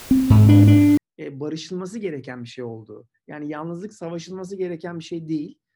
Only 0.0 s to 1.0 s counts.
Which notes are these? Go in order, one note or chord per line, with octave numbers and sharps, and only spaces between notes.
C4
G#2
D4
D4